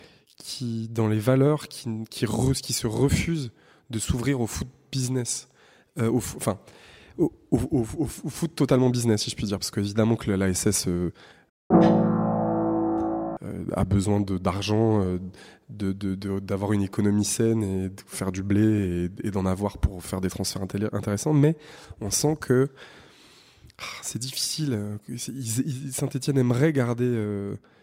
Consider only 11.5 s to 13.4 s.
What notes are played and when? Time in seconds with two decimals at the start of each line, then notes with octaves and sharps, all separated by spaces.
11.70 A1 A2 F#3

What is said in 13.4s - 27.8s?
a besoin de- d'argent, euh, de, de, de- d'avoir une économie saine et de faire du blé et, et d'en avoir pour faire des transferts intéressants, mais on sent que ah, c'est difficile. euh, Saint-Etienne aimerait garder euh,